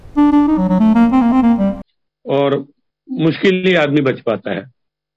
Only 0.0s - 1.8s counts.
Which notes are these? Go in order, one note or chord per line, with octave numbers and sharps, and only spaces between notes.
D4
D4
D#4
F#3
F#3
A3
A#3
C4
A#3
C4
A#3
G3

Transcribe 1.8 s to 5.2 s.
और मुश्किल ही आदमी बच पाता है।